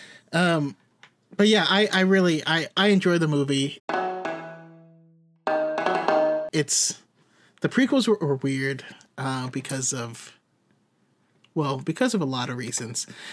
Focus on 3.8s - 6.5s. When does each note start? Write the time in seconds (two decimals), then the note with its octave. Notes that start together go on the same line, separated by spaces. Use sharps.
3.89 E3
3.94 F#3
4.25 E3
5.47 D#3
5.78 E3
5.86 F#3
5.95 E3
6.08 D#3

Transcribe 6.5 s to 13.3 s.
It's the prequels were, were weird uh, because of well because of a lot of reasons,